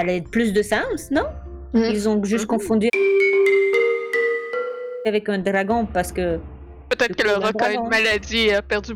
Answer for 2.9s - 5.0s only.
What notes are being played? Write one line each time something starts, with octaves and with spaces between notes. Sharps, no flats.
G4 D7
C#7
G4
C7
A#4 C7
A#4 B6
B4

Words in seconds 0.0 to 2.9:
allait plus de sens, non? Ils ont juste Mhm. confondu